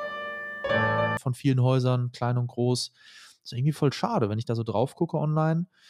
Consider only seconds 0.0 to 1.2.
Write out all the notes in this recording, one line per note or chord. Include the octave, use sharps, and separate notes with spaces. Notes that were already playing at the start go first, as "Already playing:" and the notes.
Already playing: D5
C#5
A2 E3 A3 D5
D5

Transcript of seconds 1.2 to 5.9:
von vielen Häusern, klein und groß. Das ist irgendwie voll schade, wenn ich da so drauf gucke online.